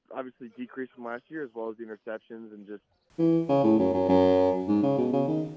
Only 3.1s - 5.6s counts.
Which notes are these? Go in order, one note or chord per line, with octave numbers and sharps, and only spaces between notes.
E3
C#3
A2
F#2
F#2
F#2
G#2
C#3
B2
C#3
D#3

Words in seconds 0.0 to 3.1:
obviously decrease from last year, as well as the interceptions and just